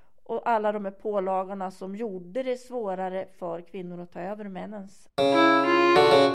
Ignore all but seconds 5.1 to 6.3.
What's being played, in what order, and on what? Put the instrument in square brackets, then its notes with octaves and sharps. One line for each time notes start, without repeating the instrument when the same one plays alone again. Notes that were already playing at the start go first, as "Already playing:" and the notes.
[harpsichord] C#3
[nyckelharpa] E4
F4
[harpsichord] D3 [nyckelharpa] F#4
[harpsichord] C#3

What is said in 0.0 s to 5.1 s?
och alla de här pålagorna som gjorde det svårare för kvinnor att ta över männens